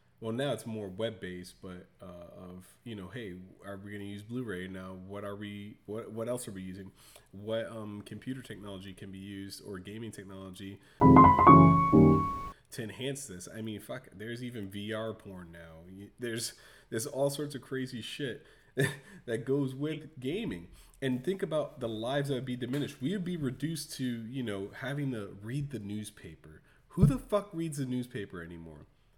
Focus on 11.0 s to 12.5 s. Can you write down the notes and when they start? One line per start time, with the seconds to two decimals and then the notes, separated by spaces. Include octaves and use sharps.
11.01 F2 C3 D#3 G#3 B5
11.16 C6
11.24 B5
11.39 C6
11.47 F#2 C#3 E3 A3 C#4 C#6
11.92 F#2 D#3 G3 A#3 C#4